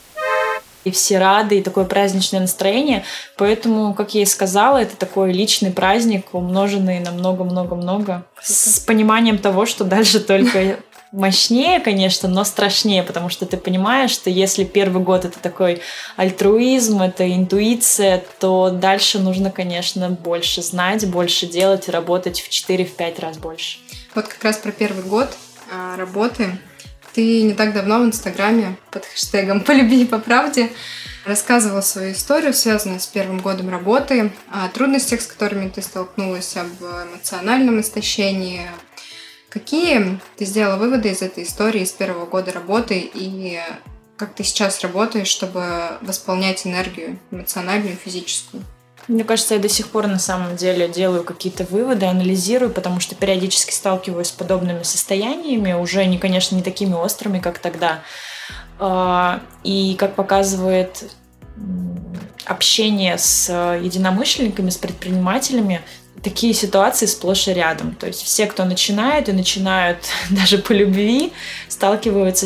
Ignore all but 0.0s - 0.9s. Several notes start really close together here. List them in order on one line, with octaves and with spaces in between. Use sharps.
D#5 C5 A4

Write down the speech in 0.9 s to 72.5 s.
и все рады, и такое праздничное настроение. Поэтому, как я и сказала, это такой личный праздник, умноженный на много-много-много. С пониманием того, что дальше только мощнее, конечно, но страшнее, потому что ты понимаешь, что если первый год это такой альтруизм, это интуиция, то дальше нужно, конечно, больше знать, больше делать, работать в 4-5 раз больше. Вот как раз про первый год а, работы. Ты не так давно в Инстаграме под хэштегом «По любви и по правде» рассказывала свою историю, связанную с первым годом работы, о трудностях, с которыми ты столкнулась, об эмоциональном истощении. Какие ты сделала выводы из этой истории, из первого года работы, и как ты сейчас работаешь, чтобы восполнять энергию эмоциональную и физическую? Мне кажется, я до сих пор на самом деле делаю какие-то выводы, анализирую, потому что периодически сталкиваюсь с подобными состояниями, уже, не, конечно, не такими острыми, как тогда. А, и как показывает общение с единомышленниками, с предпринимателями, такие ситуации сплошь и рядом. То есть все, кто начинает и начинают даже по любви, сталкиваются